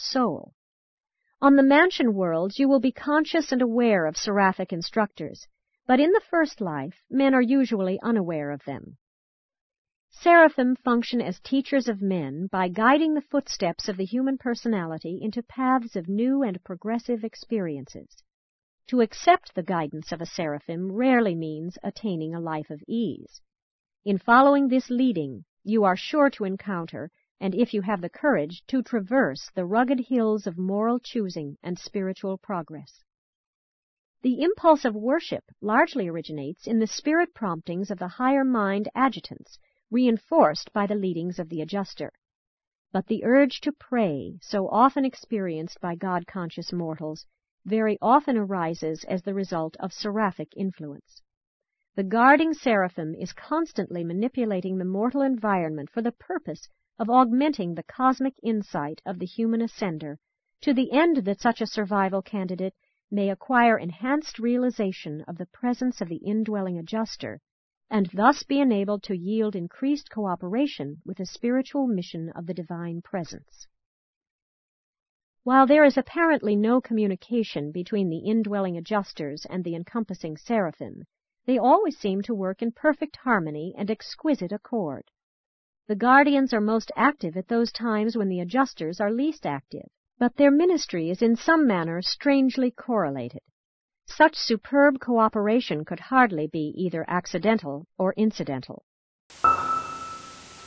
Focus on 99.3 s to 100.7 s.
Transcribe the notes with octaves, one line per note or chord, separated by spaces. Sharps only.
E6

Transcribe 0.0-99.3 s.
soul. On the mansion worlds, you will be conscious and aware of seraphic instructors, but in the first life, men are usually unaware of them. Seraphim function as teachers of men by guiding the footsteps of the human personality into paths of new and progressive experiences. To accept the guidance of a seraphim rarely means attaining a life of ease. In following this leading, you are sure to encounter, and if you have the courage, to traverse the rugged hills of moral choosing and spiritual progress. The impulse of worship largely originates in the spirit promptings of the higher mind adjutants reinforced by the leadings of the adjuster. But the urge to pray, so often experienced by God-conscious mortals, very often arises as the result of seraphic influence. The guarding seraphim is constantly manipulating the mortal environment for the purpose of augmenting the cosmic insight of the human ascender to the end that such a survival candidate may acquire enhanced realization of the presence of the indwelling adjuster and thus be enabled to yield increased cooperation with the spiritual mission of the divine presence. While there is apparently no communication between the indwelling adjusters and the encompassing seraphim, they always seem to work in perfect harmony and exquisite accord. The guardians are most active at those times when the adjusters are least active, but their ministry is in some manner strangely correlated. Such superb cooperation could hardly be either accidental or incidental.